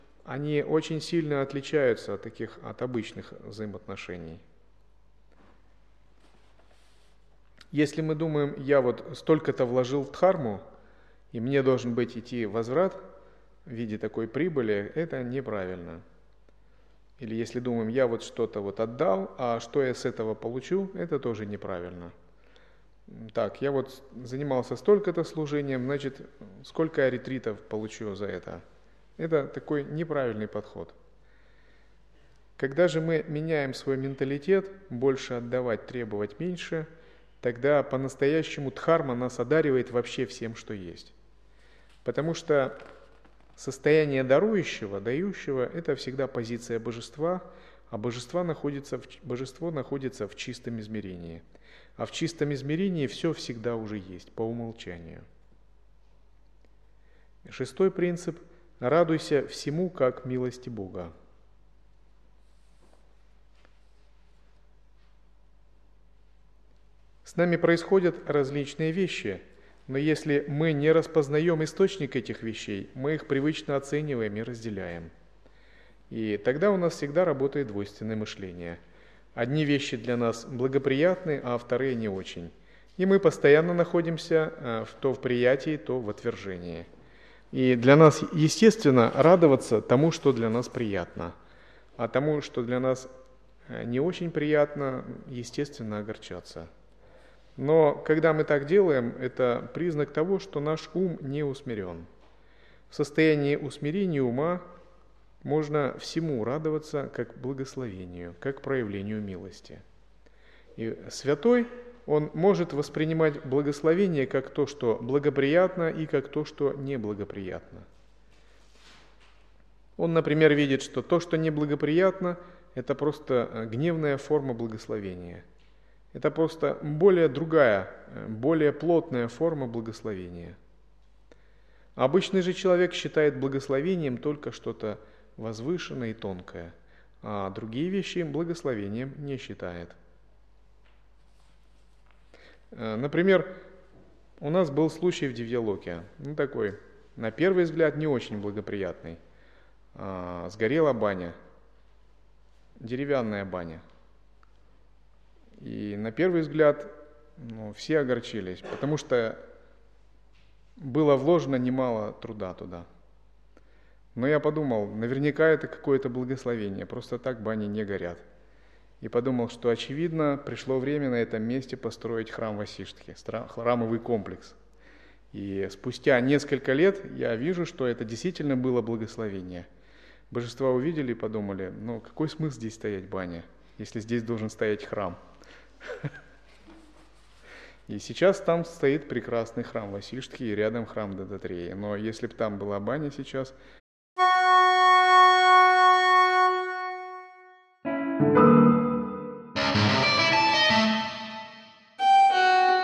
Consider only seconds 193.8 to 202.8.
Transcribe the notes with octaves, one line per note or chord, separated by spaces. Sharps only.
F#4 C#6
C#4 E4
D3
D#2 G3 A#3 B4 D#6 E6
C#2
G#2
C3
D5
E4
A5
D#5
A3
G5
F#4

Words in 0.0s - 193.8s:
они очень сильно отличаются от таких, от обычных взаимоотношений. Если мы думаем, я вот столько-то вложил в дхарму, и мне должен быть идти возврат в виде такой прибыли, это неправильно. Или если думаем, я вот что-то вот отдал, а что я с этого получу, это тоже неправильно. Так, я вот занимался столько-то служением, значит, сколько я ретритов получу за это? Это такой неправильный подход. Когда же мы меняем свой менталитет, больше отдавать, требовать меньше– тогда по-настоящему Дхарма нас одаривает вообще всем, что есть. Потому что состояние дарующего, дающего– это всегда позиция божества, а божество находится, в, божество находится в чистом измерении. А в чистом измерении все всегда уже есть, по умолчанию. Шестой принцип– радуйся всему, как милости Бога. С нами происходят различные вещи, но если мы не распознаем источник этих вещей, мы их привычно оцениваем и разделяем. И тогда у нас всегда работает двойственное мышление. Одни вещи для нас благоприятны, а вторые не очень. И мы постоянно находимся э, то в приятии, то в отвержении. И для нас естественно радоваться тому, что для нас приятно, а тому, что для нас э, не очень приятно, естественно огорчаться. Но когда мы так делаем, это признак того, что наш ум не усмирен. В состоянии усмирения ума можно всему радоваться как благословению, как проявлению милости. И святой, он может воспринимать благословение как то, что благоприятно, и как то, что неблагоприятно. Он, например, видит, что то, что неблагоприятно, это просто гневная форма благословения– это просто более другая, более плотная форма благословения. Обычный же человек считает благословением только что-то возвышенное и тонкое, а другие вещи благословением не считает. Э, например, у нас был случай в Девьялоке, ну такой, на первый взгляд, не очень благоприятный. А, сгорела баня, деревянная баня– и на первый взгляд ну, все огорчились, потому что было вложено немало труда туда. Но я подумал, наверняка это какое-то благословение, просто так бани не горят. И подумал, что очевидно пришло время на этом месте построить храм Васиштхи, храмовый комплекс. И спустя несколько лет я вижу, что это действительно было благословение. Божества увидели и подумали, ну какой смысл здесь стоять баня, если здесь должен стоять храм– и сейчас там стоит прекрасный храм Васильштхи и рядом храм Дадатрея. Но если бы там была баня сейчас,